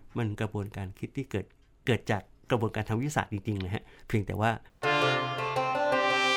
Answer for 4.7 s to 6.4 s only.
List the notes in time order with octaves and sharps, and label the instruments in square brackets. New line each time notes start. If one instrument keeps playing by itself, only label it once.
[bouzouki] D3 [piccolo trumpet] F4
[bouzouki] C3
A3
C4
D4
[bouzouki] C4 [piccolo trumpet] G4
[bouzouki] C4